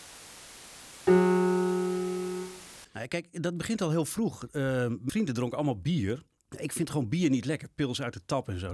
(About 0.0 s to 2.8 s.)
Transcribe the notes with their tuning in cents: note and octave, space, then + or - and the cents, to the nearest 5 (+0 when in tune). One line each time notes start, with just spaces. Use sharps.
F#3 -25 G#4 -45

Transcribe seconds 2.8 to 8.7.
Nou, kijk, dat begint al heel vroeg. Mijn vrienden dronken allemaal bier. Ik vind gewoon bier niet lekker, pils uit de tap en zo.